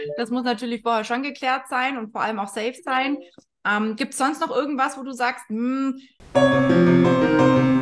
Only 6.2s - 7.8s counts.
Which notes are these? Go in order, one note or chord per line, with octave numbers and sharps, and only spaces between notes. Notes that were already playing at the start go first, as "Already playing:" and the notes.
C3 C#5
C3
F3
C3
C3 C5
D#3 A#4
C3 C5
C3